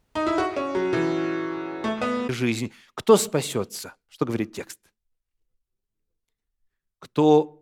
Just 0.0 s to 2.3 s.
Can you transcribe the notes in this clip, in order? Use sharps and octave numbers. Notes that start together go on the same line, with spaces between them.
D#4
E4
F#4
C#4
F#3
E3
A3
B3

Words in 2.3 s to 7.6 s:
жизнь». Кто спасется? Что говорит текст? Кто